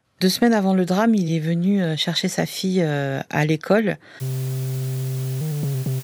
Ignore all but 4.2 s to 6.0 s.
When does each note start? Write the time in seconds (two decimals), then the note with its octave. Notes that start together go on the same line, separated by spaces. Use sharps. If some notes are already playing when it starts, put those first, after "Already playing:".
Already playing: C3
5.41 D#3
5.51 D3
5.63 C#3
5.74 C3
5.86 C3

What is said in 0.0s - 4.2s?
Deux semaines avant le drame, il est venu euh, chercher sa fille euh, à l'école,